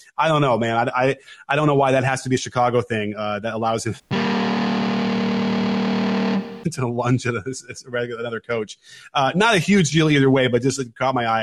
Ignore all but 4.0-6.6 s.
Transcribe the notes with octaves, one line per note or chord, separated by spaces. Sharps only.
G3 A#3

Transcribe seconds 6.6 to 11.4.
to lunge at a, a regular, another coach. Uh, not a huge deal either way, but just caught my eye.